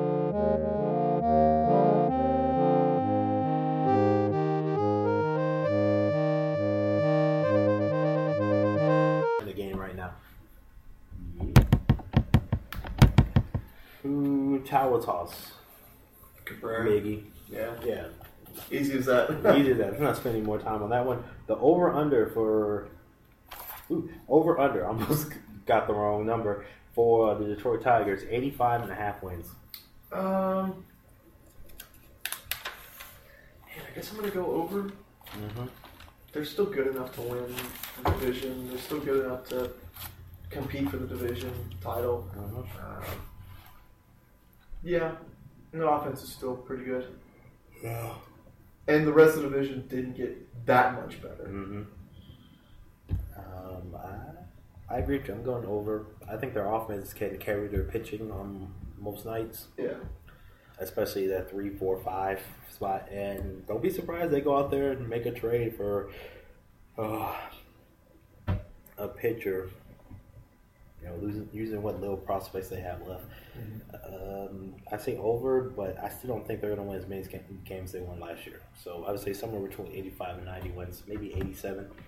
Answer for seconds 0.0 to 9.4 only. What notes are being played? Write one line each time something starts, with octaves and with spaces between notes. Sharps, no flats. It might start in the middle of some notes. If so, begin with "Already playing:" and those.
Already playing: D3 F3
D#2 G#3
G#3
D3 F3
A#3
D#2 A#3
D3 F3
G3
G#3
A#3
D#2 C4
D3 F3
G#2
D#3
G#2 G4
D#3 G4
G4
G#2 G#4
A#4
D#3
C5
G#2 D5
D#3
G#2
D#3
G#2 C5
D5
C5
D5
D#3 C5
D5
C5
D5
G#2
C5
D5
C5
D#3 D5
C5
A#4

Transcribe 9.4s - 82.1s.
in the game right now. Who tower toss? Cabrera. Miggy. Yeah. Yeah. Easy as that. Easy that. I'm not spending more time on that one. The over under for ooh, over under. I almost got the wrong number for the Detroit Tigers. 85 and a half wins. Um. Man, I guess I'm gonna go over. Mm-hmm. They're still good enough to win the division. They're still good enough to compete for the division title. Mm-hmm. Um, yeah, the offense is still pretty good, Yeah. and the rest of the division didn't get that much better. Mm-hmm. Um, I, I agree. with you. I'm going over. I think their offense can carry their pitching on most nights. Yeah, especially that three, four, five spot. And don't be surprised they go out there and make a trade for uh, a pitcher. You know, losing, using what little prospects they have left. Um, I say over, but I still don't think they're going to win as many ga- games they won last year. So I would say somewhere between 85 and 90 wins, maybe 87.